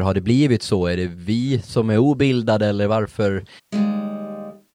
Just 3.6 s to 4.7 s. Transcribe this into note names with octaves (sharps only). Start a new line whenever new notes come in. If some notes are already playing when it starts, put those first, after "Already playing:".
D#2 G3 G#3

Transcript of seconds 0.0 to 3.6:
har det blivit så? Är det vi som är obildade eller varför,